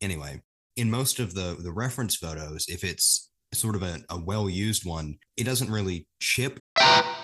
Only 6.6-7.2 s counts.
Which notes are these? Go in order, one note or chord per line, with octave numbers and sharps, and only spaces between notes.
B4 E5 G5 A#5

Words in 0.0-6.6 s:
Anyway, in most of the the reference photos, if it's sort of a, a well used one, it doesn't really chip.